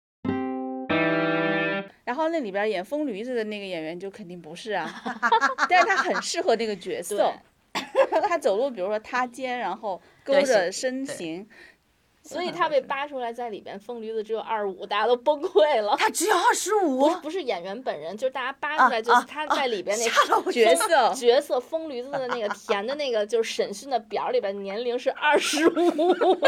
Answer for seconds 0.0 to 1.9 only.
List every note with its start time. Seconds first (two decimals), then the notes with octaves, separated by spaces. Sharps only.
0.25 C4 G4
0.90 E3 G3 D#4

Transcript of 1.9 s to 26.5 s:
然后那里边演疯驴子的那个演员就肯定不是啊，但是他很适合那个角色。他走路，比如说塌肩，然后勾着身形，所以他被扒出来在里边疯驴子只有二十五，大家都崩溃了。他只有二十五不，是演员本人，就是大家扒出来就是他在里边那吓到我角色角色疯驴子的那个填的那个就是审讯的表里边年龄是二十五，